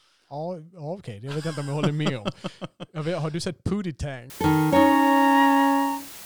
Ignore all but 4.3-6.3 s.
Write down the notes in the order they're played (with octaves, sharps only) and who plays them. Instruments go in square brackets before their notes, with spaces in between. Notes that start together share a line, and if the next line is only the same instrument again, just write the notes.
[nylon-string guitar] D#3 A4
[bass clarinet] C#4 [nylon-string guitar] D#4 C#5 [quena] A#5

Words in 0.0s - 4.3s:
ja. ja okej. Det vet jag inte om jag håller med om. Vet, har du sett Pootie Tang?